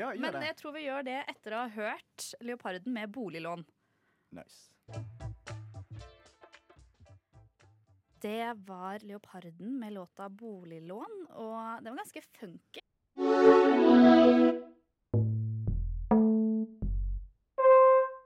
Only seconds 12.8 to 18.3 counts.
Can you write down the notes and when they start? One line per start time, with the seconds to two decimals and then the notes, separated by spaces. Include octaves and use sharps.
13.15 C#4 F#4 A4
13.66 B3 E4
15.14 A2
15.68 E1
16.11 A3
16.82 F#1
17.59 C5